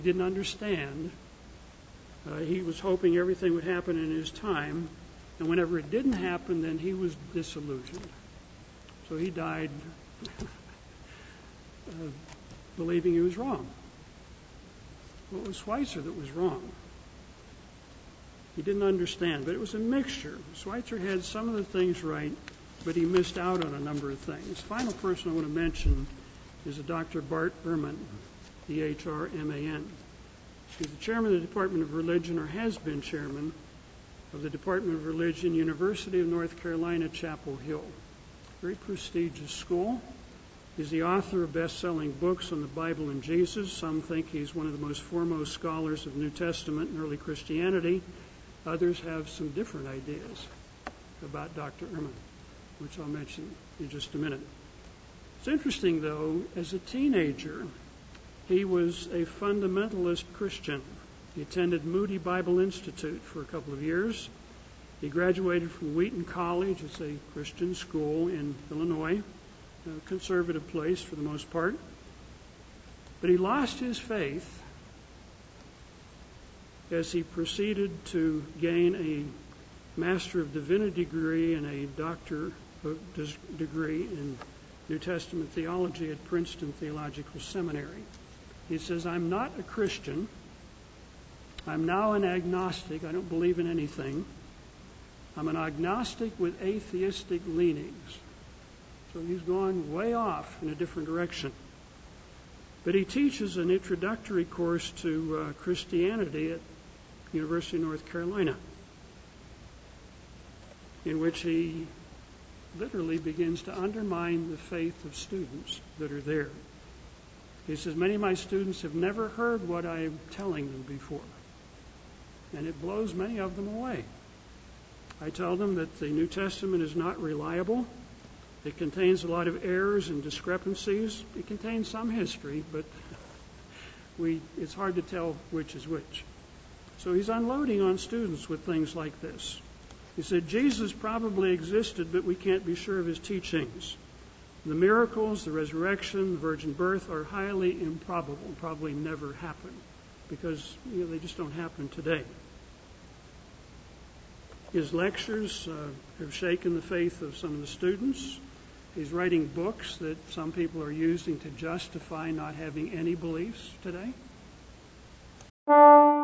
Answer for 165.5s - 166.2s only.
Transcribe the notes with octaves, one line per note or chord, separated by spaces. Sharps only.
D4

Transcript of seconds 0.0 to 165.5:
didn't understand. Uh, he was hoping everything would happen in his time, and whenever it didn't happen, then he was disillusioned. So he died uh, believing he was wrong. Well, it was Schweitzer that was wrong. He didn't understand, but it was a mixture. Schweitzer had some of the things right, but he missed out on a number of things. Final person I want to mention is a Dr. Bart Ehrman, E-H-R-M-A-N. He's the chairman of the Department of Religion, or has been chairman of the Department of Religion, University of North Carolina, Chapel Hill. Very prestigious school. He's the author of best-selling books on the Bible and Jesus. Some think he's one of the most foremost scholars of New Testament and early Christianity. Others have some different ideas about Dr. Ehrman which I'll mention in just a minute. It's interesting, though, as a teenager, he was a fundamentalist Christian. He attended Moody Bible Institute for a couple of years. He graduated from Wheaton College. It's a Christian school in Illinois, a conservative place for the most part. But he lost his faith as he proceeded to gain a Master of Divinity degree and a Doctor uh, of degree in New Testament theology at Princeton Theological Seminary. He says, I'm not a Christian. I'm now an agnostic. I don't believe in anything. I'm an agnostic with atheistic leanings. So he's gone way off in a different direction. But he teaches an introductory course to uh, Christianity at University of North Carolina, in which he literally begins to undermine the faith of students that are there. He says, Many of my students have never heard what I am telling them before, and it blows many of them away. I tell them that the New Testament is not reliable. It contains a lot of errors and discrepancies. It contains some history, but we, it's hard to tell which is which. So he's unloading on students with things like this. He said Jesus probably existed, but we can't be sure of his teachings. The miracles, the resurrection, the virgin birth are highly improbable, probably never happen because you know, they just don't happen today. His lectures uh, have shaken the faith of some of the students. He's writing books that some people are using to justify not having any beliefs today